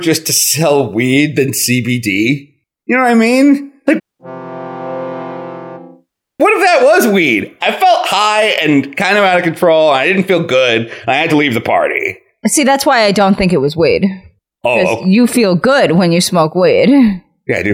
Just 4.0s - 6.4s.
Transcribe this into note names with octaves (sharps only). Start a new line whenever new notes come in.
C3 E3 F3 C4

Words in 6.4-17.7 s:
what if that was weed? I felt high and kind of out of control. I didn't feel good. I had to leave the party. See, that's why I don't think it was weed. Oh, okay. you feel good when you smoke weed. yeah, I do